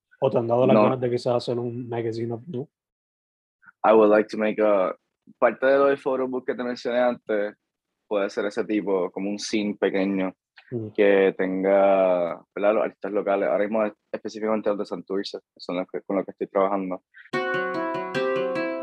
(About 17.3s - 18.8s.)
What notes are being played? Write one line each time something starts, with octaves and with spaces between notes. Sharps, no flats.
C4 F#4
F#3
E4
F#3
C4 G4
F#3
E4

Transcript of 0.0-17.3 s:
¿O te han dado la no. ganas de quizás hacer un magazine of you? I would like to make a... Parte de lo del photobook que te mencioné antes puede ser ese tipo, como un scene pequeño mm. que tenga ¿verdad? los artistas locales. Ahora mismo específicamente los de Santurce, son los que, con los que estoy trabajando.